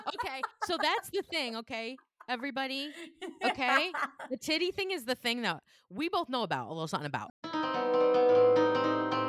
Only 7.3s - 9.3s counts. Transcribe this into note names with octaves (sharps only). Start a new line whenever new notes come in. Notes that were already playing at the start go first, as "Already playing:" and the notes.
E4
D#4
C4
G3 B3
C4
G3
B3
A2
C4
G3 D#4
C4
A2 D#4
A2 C4